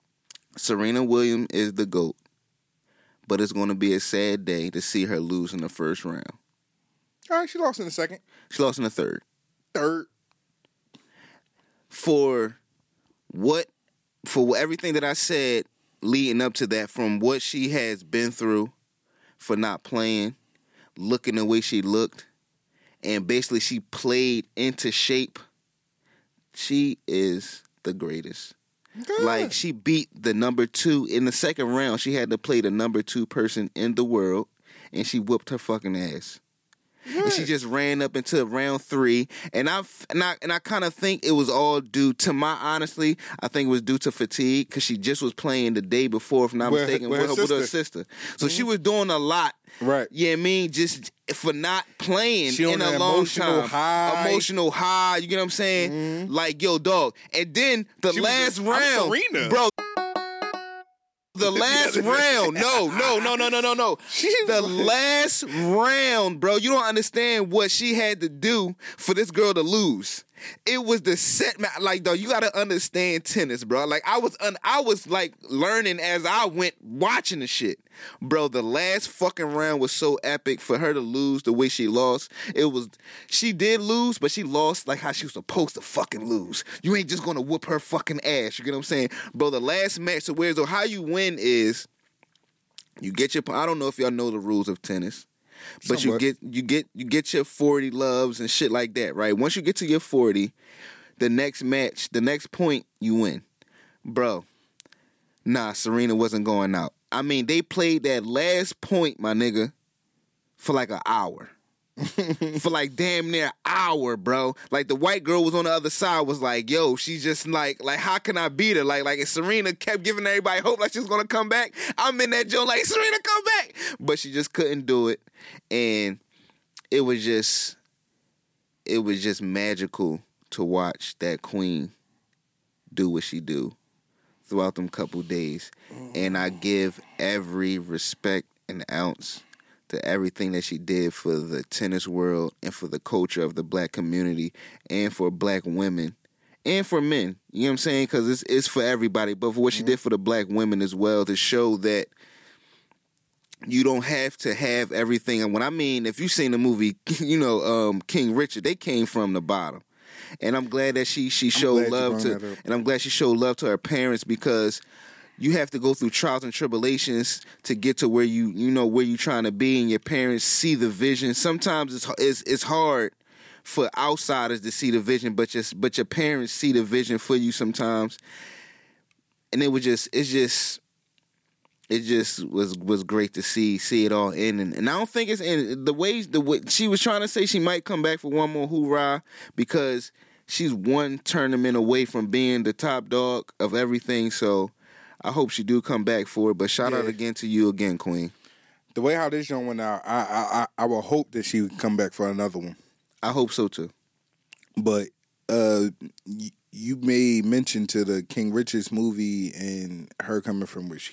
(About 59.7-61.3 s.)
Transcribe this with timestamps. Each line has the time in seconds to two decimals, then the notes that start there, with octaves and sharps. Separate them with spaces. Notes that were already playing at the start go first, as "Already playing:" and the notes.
59.78 G#4
59.97 F#4
60.16 F#4
60.42 G#4
60.54 F#4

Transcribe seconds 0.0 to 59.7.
Serena Williams is the GOAT, but it's going to be a sad day to see her lose in the first round. All right, she lost in the second. She lost in the third. Third. For what, for everything that I said leading up to that, from what she has been through for not playing, looking the way she looked, and basically she played into shape, she is the greatest. Like she beat the number two in the second round. She had to play the number two person in the world, and she whooped her fucking ass. And she just ran up into round three, and I and I and I kind of think it was all due to my honestly. I think it was due to fatigue because she just was playing the day before, if I'm not With her- mistaken, with with, her her, with her sister. So she mm-hmm. was doing a lot Right. Yeah, I mean, just for not playing She in a long emotional time. high. Mm-hmm. Emotional high. You get what I'm saying? Like, yo, dog. And then the She was last I'm round, bro.